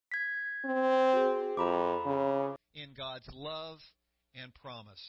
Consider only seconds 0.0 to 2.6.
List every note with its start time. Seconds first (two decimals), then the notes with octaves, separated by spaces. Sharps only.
0.12 G#6 B6
0.65 C4
1.13 F#4 G#4
1.57 F2 A#5 B5 D6
2.06 C#3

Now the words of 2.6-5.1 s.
in God's love and promise.